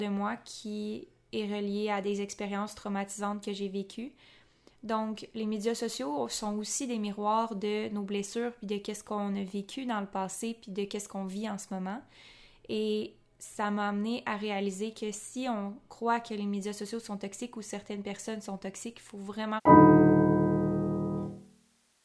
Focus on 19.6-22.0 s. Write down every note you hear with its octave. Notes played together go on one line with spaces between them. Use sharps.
D#1 D3 D#4 B5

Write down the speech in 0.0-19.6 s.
de moi, qui est relié à des expériences traumatisantes que j'ai vécues. Donc, les médias sociaux sont aussi des miroirs de nos blessures, puis de qu'est-ce qu'on a vécu dans le passé, puis de qu'est-ce qu'on vit en ce moment. Et ça m'a amené à réaliser que si on croit que les médias sociaux sont toxiques ou certaines personnes sont toxiques, il faut vraiment